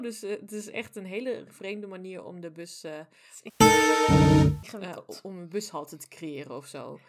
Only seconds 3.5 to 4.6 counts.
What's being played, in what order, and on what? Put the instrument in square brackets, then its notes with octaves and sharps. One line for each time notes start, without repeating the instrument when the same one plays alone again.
[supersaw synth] D#4 A#4 [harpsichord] A4
[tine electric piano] C2 F#2 D3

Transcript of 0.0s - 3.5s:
Dus eh, het is echt een hele vreemde manier om de bus, eh,